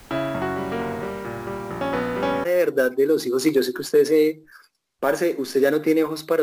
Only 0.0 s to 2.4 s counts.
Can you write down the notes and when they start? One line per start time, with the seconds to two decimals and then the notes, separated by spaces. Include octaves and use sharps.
0.11 C#3 E4
0.35 F#2
0.42 F#4
0.56 G3
0.72 A#3
0.79 G1
1.03 G3
1.24 A#2
1.47 G3
1.71 A#1
1.81 C#4
1.93 A#1 B3
2.16 G3
2.23 C#4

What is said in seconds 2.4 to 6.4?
de verdad de los hijos, y yo sé que usted se, parce, usted ya no tiene ojos para